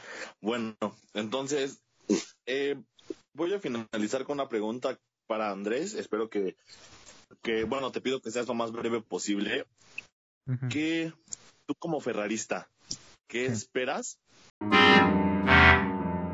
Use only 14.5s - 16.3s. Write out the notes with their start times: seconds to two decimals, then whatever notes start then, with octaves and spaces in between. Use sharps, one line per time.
14.61 G#2
14.71 G2 G3 C4 F4 G#4
14.84 F#2
14.91 F2
14.95 F#2
15.08 G2
15.45 E2 C3 E3 A3 C#4
15.82 F#2
15.99 F2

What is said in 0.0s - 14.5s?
bueno, entonces eh, voy a finalizar con una pregunta para Andrés. Espero que, que, bueno, te pido que seas lo más breve posible. Que tú como ferrarista, ¿qué esperas